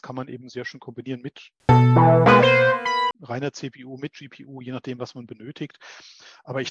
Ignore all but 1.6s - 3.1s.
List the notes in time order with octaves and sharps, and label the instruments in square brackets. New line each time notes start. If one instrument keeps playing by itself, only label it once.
[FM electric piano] B2 [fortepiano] A4
[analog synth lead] E3
[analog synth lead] G#3 [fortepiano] A#3 B3 B4
[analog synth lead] C5
B5